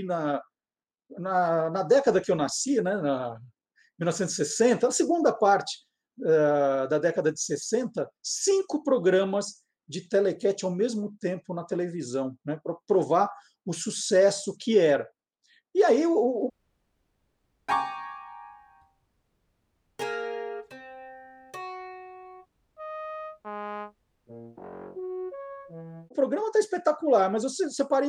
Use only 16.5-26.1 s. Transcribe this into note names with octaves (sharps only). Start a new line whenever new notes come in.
G5 G#5 A#5 C#6 D6
A#3 G#4 A#4
C4
F#4
D#5
G#3
A#2
F#1
F#4
C#5
E3